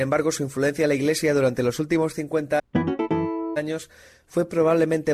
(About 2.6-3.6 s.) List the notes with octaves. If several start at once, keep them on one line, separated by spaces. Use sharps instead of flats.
F#2 E3 B3 E4
C#4 F#4
E4 A4
F#2 E3 E4 A4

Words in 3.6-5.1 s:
años fue probablemente